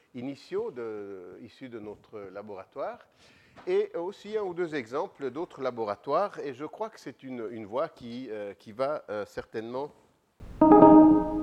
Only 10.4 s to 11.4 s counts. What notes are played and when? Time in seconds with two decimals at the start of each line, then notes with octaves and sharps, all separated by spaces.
10.61 D#4
10.72 G#4
10.82 D#4